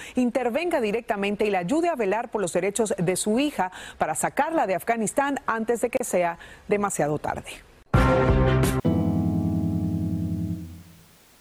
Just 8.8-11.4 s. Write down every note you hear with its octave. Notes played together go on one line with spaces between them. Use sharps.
F2 G#2 E3 B3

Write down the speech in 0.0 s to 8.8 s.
intervenga directamente y la ayude a velar por los derechos de su hija para sacarla de Afganistán antes de que sea demasiado tarde.